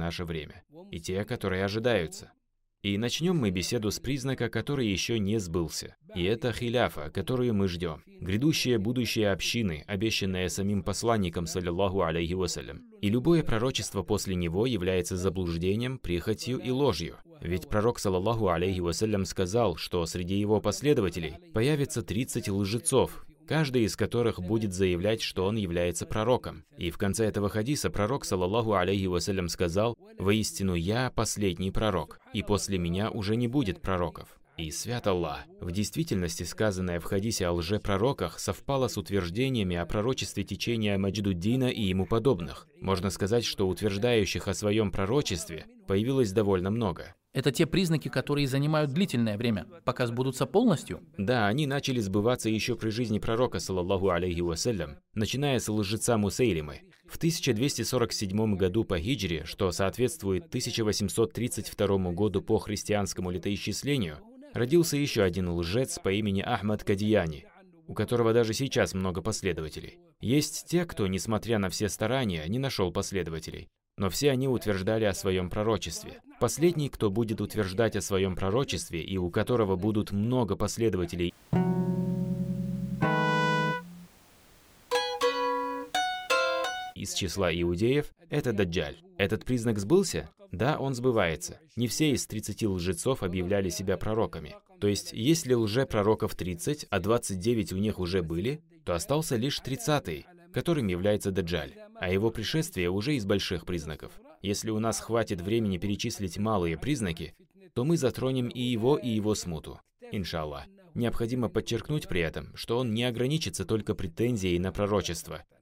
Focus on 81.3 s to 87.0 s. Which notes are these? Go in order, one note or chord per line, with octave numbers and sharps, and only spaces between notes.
C2 F3 F#3
D#3 G#3 A3 B4
B4 G#5
C#4 B4
F#5
E4 C5 F5
F#5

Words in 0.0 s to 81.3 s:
наше время, и те, которые ожидаются. И начнем мы беседу с признака, который еще не сбылся. И это хиляфа, которую мы ждем. Грядущее будущее общины, обещанное самим посланником, саллиллаху алейхи вассалям. И любое пророчество после него является заблуждением, прихотью и ложью. Ведь пророк, саллаллаху алейхи вассалям, сказал, что среди его последователей появится 30 лжецов, каждый из которых будет заявлять, что он является пророком. И в конце этого хадиса пророк, саллаллаху алейхи вассалям, сказал, «Воистину я последний пророк, и после меня уже не будет пророков». И свят Аллах. В действительности сказанное в хадисе о лжепророках совпало с утверждениями о пророчестве течения Мадждуддина и ему подобных. Можно сказать, что утверждающих о своем пророчестве появилось довольно много. Это те признаки, которые занимают длительное время, пока сбудутся полностью? Да, они начали сбываться еще при жизни пророка, саллаллаху алейхи вассалям, начиная с лжеца Мусейлимы. В 1247 году по хиджре, что соответствует 1832 году по христианскому летоисчислению, родился еще один лжец по имени Ахмад Кадияни, у которого даже сейчас много последователей. Есть те, кто, несмотря на все старания, не нашел последователей. Но все они утверждали о своем пророчестве. Последний, кто будет утверждать о своем пророчестве и у которого будут много последователей